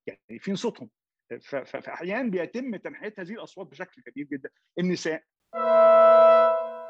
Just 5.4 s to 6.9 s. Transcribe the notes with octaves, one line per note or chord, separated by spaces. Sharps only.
A#3 B4 C5 E5